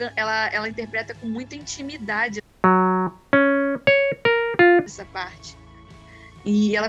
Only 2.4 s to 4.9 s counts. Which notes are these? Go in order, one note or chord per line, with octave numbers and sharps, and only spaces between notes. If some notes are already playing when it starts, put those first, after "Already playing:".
F#3
C#4
C#5
A#4
F4